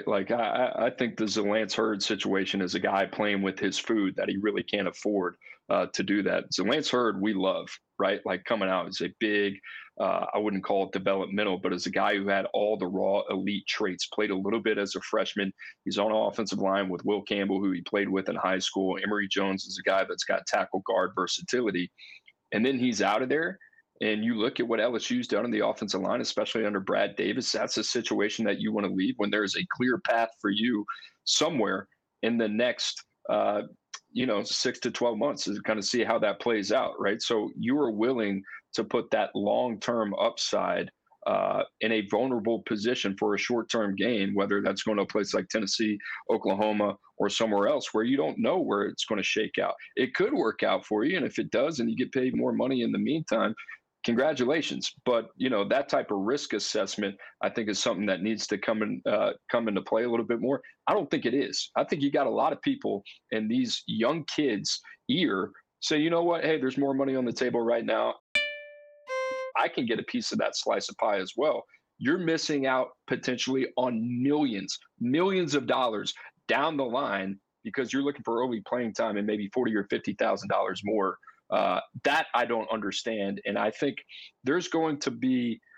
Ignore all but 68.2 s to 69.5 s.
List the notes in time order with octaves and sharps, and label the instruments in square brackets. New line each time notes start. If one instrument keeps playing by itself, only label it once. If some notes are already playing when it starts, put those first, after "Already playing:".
[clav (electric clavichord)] D5
[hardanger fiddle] C5